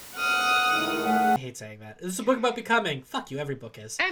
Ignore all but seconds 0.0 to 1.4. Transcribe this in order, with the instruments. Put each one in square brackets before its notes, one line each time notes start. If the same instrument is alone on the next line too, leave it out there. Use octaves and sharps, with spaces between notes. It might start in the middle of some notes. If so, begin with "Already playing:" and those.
[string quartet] F#5 D#6 F6
[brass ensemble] C#2 A2 D#3
[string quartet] A3 [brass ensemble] G#4 F#5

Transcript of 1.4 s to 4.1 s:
hate saying that. This is a book about becoming. Fuck you. Every book is. I